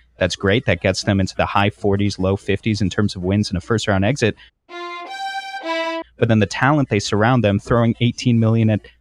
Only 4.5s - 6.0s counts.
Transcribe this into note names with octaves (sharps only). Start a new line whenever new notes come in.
F4
G5
E4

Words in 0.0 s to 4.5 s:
That's great. That gets them into the high 40s, low 50s in terms of wins in a first round exit.